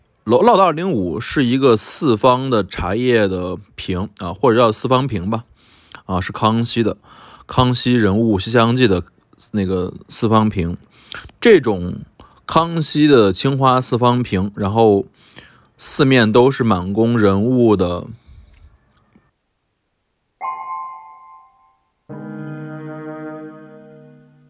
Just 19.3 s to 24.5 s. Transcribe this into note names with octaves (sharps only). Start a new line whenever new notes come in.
F#5 G5 A5 C6
D3 D#3 G#3 B3